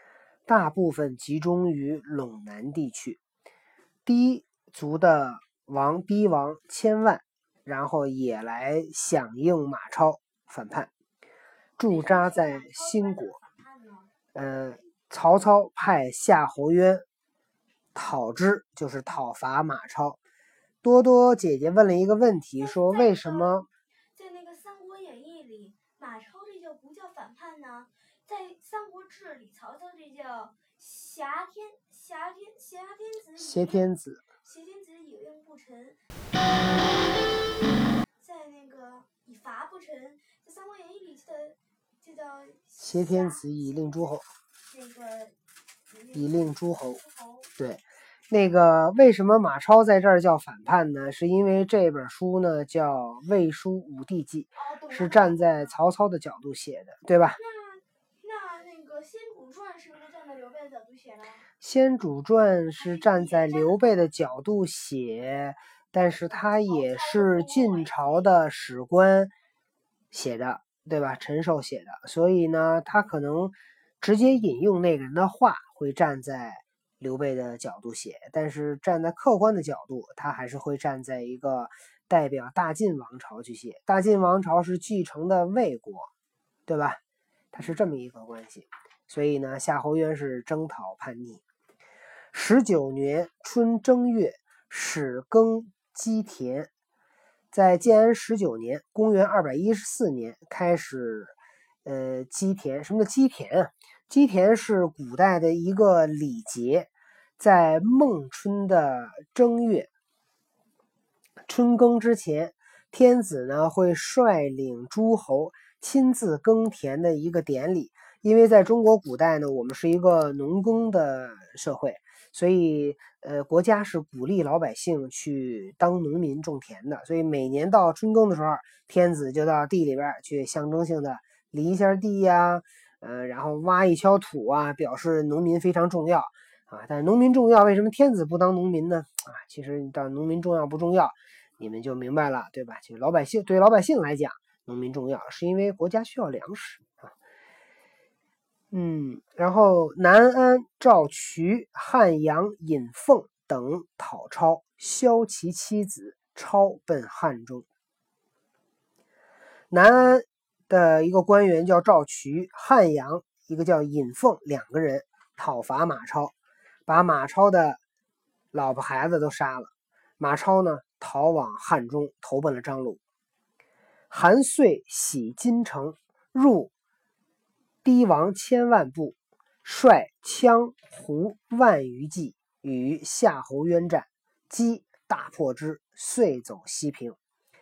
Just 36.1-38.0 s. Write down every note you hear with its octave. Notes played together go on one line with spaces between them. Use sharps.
F3 F#3 D#4 F#5
E4 F#4 G#4 C5 G5 A5
A4
G#3 A#3 C#4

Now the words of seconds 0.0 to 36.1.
大部分集中于陇南地区，氐族的王氐王千万，然后也来响应马超反叛，驻扎在兴国。呃，曹操派夏侯渊讨之，就是讨伐马超。多多姐姐问了一个问题，说为什么在那个《三国演义》里，马超这就不叫反叛呢？在《三国志》里，曹操这叫挟天挟天挟天子挟天子挟天子以令不臣，